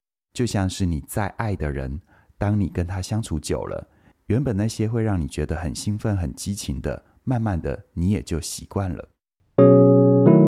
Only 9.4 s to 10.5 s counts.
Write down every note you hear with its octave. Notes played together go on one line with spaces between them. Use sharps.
B2 F#3 C#4 G#4 C#5
D#3 F#3 A3 E4